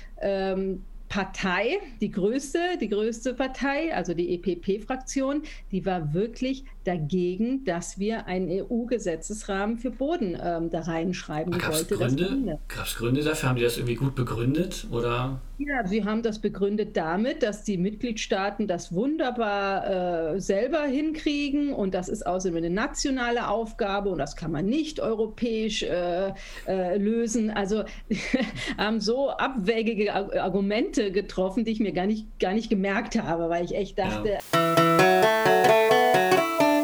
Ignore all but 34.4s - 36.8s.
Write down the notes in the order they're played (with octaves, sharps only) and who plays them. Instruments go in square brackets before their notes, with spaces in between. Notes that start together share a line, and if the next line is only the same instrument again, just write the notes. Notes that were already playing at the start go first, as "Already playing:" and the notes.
[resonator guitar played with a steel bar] E3
E3
F#3
A3
F#3
B3
A3
B3
F#3
F#4
E4
D4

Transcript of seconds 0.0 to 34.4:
ähm, Partei, die größte, die größte Partei, also die EPP-Fraktion, die war wirklich dagegen, dass wir einen EU-Gesetzesrahmen für Boden ähm, da reinschreiben. Gab es Gründe, Gründe dafür? Haben die das irgendwie gut begründet? Oder? Ja, sie haben das begründet damit, dass die Mitgliedstaaten das wunderbar äh, selber hinkriegen und das ist außerdem eine nationale Aufgabe und das kann man nicht europäisch äh, äh, lösen. Also haben so abwägige Argumente getroffen, die ich mir gar nicht, gar nicht gemerkt habe, weil ich echt dachte, ja.